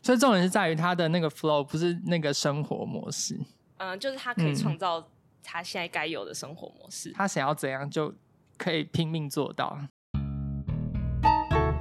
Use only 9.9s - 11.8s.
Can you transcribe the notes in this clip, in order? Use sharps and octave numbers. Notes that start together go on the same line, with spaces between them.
C#2
D#1 D#2
E1 B1 G#3
D#4 A5 A#5
E1 D2 C#3 E4 F#4 A4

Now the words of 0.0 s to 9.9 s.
所以重点是在于他的那个 flow，不是那个生活模式。嗯，就是他可以创造他现在该有的生活模式。嗯，他想要怎样就可以拼命做到。